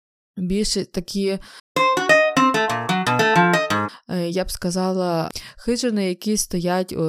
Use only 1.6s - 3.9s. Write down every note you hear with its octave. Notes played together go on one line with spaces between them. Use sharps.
C5
F#4
D#5
C4
A3
A#2
F#3
B2
A3
F3
D#5
G#2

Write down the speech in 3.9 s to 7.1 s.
е, я б сказала, хижини, які стоять,